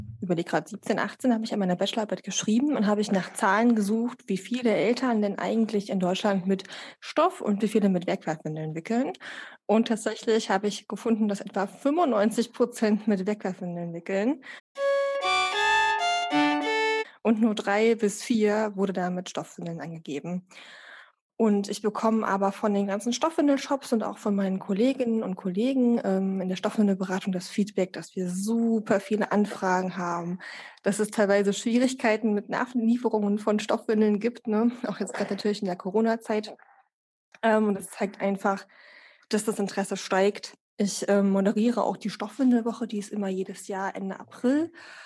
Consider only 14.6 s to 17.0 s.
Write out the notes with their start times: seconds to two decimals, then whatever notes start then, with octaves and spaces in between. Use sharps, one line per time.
14.78 C#5
15.22 F#4 D6
15.55 G#4 A5
16.00 F5
16.31 D4 F#5
16.63 A4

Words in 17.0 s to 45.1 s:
und nur drei bis vier wurde da mit Stoffwindeln angegeben. Und ich bekomme aber von den ganzen Stoffwindelshops und auch von meinen Kolleginnen und Kollegen ähm, in der Stoffwindelberatung das Feedback, dass wir super viele Anfragen haben, dass es teilweise Schwierigkeiten mit Nachlieferungen von Stoffwindeln gibt, ne? auch jetzt gerade natürlich in der Corona-Zeit. Ähm, und das zeigt einfach, dass das Interesse steigt. Ich ähm, moderiere auch die Stoffwindelwoche, die ist immer jedes Jahr Ende April.